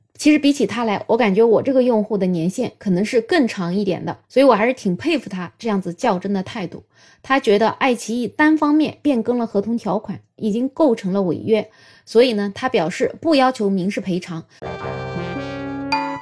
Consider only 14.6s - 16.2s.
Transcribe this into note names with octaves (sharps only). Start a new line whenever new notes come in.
C2 F2 G4
C2 F#2 C3
F3
C#4
D#3 F4 A5 B5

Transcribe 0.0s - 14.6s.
其实比起他来，我感觉我这个用户的年限可能是更长一点的，所以我还是挺佩服他这样子较真的态度。他觉得爱奇艺单方面变更了合同条款，已经构成了违约，所以呢，他表示不要求民事赔偿，